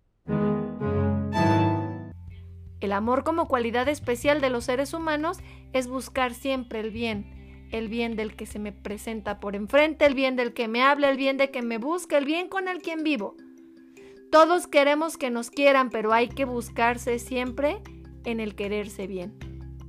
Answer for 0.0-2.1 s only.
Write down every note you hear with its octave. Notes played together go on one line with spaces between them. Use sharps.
E2 D#3 G#3 B3
F#2 C#3 G#3
G#2 D#3 F#3 B3 E4 A5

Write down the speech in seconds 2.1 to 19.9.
El amor como cualidad especial de los seres humanos es buscar siempre el bien, el bien del que se me presenta por enfrente, el bien del que me habla, el bien de que me busca, el bien con el quien vivo. Todos queremos que nos quieran, pero hay que buscarse siempre en el quererse bien.